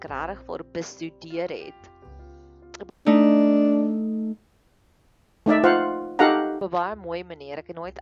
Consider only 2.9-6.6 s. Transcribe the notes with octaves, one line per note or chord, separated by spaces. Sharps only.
A3 D4 D#4
A3 D#4 D5 E5
F4 C5 F5 F#5
D#4 G4 A4 F5 F#5 A#5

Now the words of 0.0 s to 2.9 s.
regtig vir bestudeer het. Op